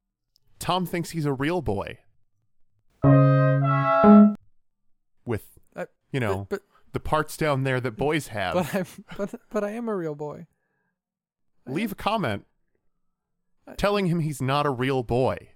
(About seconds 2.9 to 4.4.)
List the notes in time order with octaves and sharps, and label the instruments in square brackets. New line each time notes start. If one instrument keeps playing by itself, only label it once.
[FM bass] C#3 [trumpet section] C5 D#5
[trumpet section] C#4 E5
[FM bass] G#3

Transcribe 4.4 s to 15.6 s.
with, Uh, you know, but the parts down there that boys have. but I'm but but I am a real boy. Leave a comment telling him he's not a real boy.